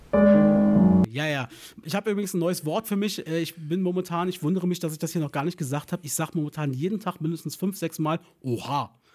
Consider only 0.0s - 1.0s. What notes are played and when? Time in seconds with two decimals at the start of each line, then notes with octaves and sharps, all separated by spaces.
0.13 G#3 D5
0.34 D#3
0.55 G#1
0.76 F#2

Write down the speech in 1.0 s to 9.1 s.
Ja, ja. Ich habe übrigens ein neues Wort für mich. Äh, Ich bin momentan, ich wundere mich, dass ich das hier noch gar nicht gesagt habe. Ich sage momentan jeden Tag mindestens fünf, sechs Mal Oha.